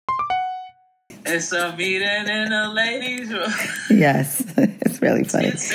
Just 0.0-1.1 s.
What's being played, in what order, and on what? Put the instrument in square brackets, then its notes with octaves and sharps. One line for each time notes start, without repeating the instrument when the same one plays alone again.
[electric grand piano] C6
D6
F#5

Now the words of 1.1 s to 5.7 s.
it's a meeting in the ladies' room. Yes, it's really funny.